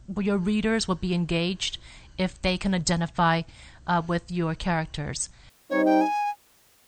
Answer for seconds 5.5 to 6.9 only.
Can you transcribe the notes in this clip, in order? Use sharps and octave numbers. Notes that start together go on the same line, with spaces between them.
G3 C4 D#4 C#5
G5
G#5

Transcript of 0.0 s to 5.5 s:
your readers will be engaged if they can identify uh, with your characters.